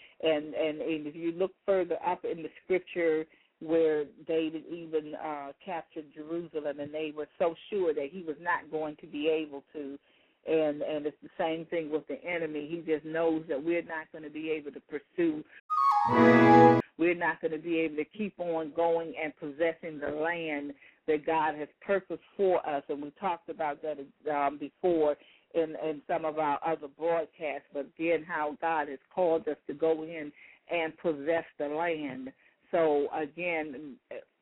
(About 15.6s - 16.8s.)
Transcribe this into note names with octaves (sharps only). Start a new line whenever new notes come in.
D#6
C#6
G#5
A#5
B2 A#3 E4 G#4 B4 B5
G#5